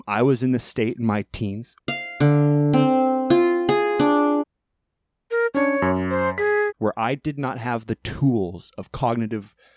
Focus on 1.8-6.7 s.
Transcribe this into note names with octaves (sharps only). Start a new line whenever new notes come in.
F5
D3
C4
F4
G#4
D4
A#4
C#4 D4 C#5
F#2
C5
G#4 B6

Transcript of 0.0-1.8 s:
I was in the state in my teens